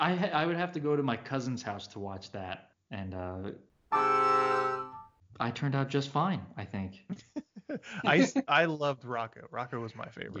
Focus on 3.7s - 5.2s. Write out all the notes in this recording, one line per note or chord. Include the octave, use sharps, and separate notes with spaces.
G#2 C3 A5 D6 E6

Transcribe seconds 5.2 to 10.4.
I turned out just fine. I think. I I loved Rocko. Rocko was my favorite.